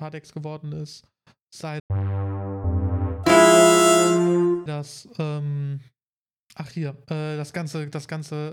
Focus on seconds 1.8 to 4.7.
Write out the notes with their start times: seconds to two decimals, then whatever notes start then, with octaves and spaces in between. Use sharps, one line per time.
1.90 G2
2.64 F2
3.26 F3 G#3 E4 F4 E5 F5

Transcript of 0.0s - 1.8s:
paar Decks geworden ist, sei